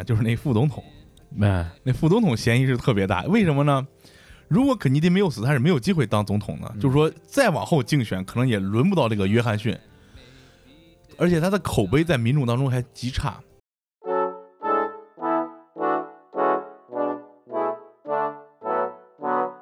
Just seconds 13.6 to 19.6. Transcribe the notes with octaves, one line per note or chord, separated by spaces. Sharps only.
F#3 C#4 F#4 A4
A2 G#3 D4 A4
E3 B3 E4 A4
E3 A3 D4 F#4 A4
E3 G#3 C#4 F#4 A4
B2 G#3 D4
B2 A3 E4 G#4
D3 A3 D4
A2 F#3 B3 E4 A4
D3 F#3 B3 F#4